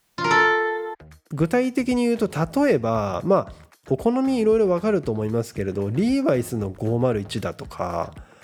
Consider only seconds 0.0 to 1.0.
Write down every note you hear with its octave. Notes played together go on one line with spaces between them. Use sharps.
F4
A#4
A4